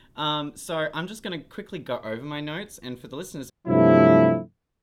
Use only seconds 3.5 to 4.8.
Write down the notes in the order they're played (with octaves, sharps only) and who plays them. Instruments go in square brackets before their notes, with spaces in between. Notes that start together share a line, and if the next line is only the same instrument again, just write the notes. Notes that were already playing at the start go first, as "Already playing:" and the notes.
[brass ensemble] G2 C3 F3 F#3 A3 E4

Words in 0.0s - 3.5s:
Um, so I'm just going to quickly go over my notes, and for the listeners,